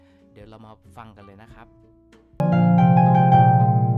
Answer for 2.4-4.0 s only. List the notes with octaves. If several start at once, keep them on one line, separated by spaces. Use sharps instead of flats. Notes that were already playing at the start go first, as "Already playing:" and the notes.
Already playing: D3 F3 A#3 D5 G#5
A#2 F5
C3 G5
G#5
G#3
G5
A#2 G5
G#3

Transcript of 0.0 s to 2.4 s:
เดี๋ยวเรามาฟังกันเลยนะครับ